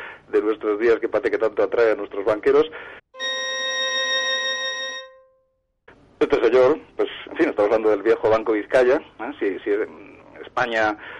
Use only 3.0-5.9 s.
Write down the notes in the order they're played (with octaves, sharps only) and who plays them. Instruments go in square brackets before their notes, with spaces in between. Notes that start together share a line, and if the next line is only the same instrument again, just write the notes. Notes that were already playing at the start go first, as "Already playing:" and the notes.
[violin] C5 A#6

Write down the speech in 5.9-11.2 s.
Este señor, pues, en fin, estamos hablando del viejo Banco Vizcaya. ¿eh? Si, si España